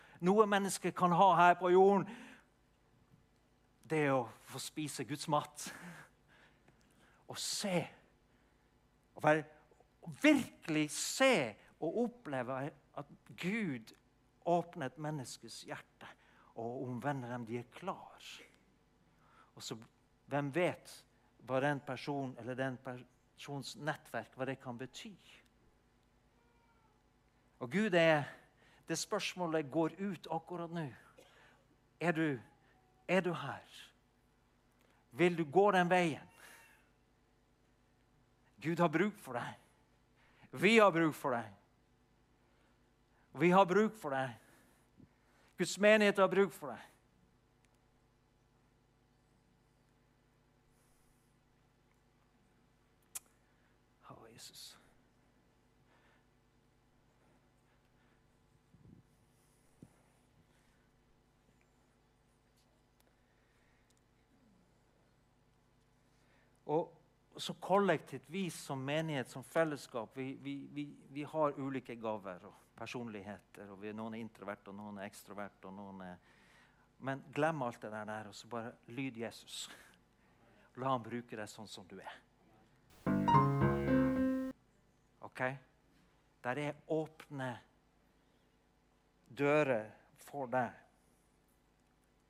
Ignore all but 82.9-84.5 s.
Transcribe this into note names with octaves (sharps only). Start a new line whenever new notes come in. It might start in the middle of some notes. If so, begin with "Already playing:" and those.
G1
A#5
C#3 C6
C#2
C4
C4